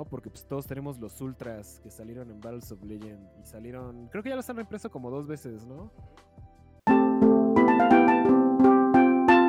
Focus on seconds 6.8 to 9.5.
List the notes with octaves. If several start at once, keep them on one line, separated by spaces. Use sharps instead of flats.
A3 C4 G4 A5
A3 C4 G4
B3 E4 G4 B5
A5
F5
B3 E4 G4 G5
A5
C4 G4
C4 G4
C4 F4 G5
C4 F4 A5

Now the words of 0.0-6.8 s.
Porque pues todos tenemos los Ultras que salieron en Battles of Legend y salieron, creo que ya los han reimpreso como dos veces, ¿no?